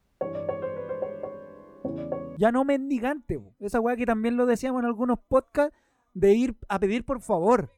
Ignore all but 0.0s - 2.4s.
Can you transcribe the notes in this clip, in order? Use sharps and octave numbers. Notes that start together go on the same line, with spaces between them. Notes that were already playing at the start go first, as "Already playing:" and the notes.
G2 E3 C#5
D5
C#5
C5
B4
C5
C#5
C#5
E2 C#3 E3 C#5
D5
C#5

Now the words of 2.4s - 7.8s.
Ya no mendigante, esa weá que también lo decíamos en algunos podcasts, de ir a pedir por favor.